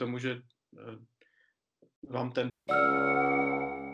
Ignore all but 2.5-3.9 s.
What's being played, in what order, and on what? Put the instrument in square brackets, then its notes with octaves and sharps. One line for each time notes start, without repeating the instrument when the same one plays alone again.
[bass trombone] C#2 [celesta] D5 E6 F6 [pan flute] F#5